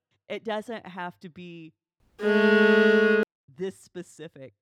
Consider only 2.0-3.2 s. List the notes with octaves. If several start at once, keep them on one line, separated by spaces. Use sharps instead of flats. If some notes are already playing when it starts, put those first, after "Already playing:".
G#3 A3